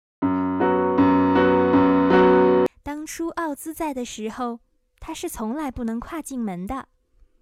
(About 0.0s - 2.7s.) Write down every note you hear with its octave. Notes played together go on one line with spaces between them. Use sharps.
F#2
F#3 B3 F#4
F#2
F#3 B3 F#4
F#2
F#3 B3 F#4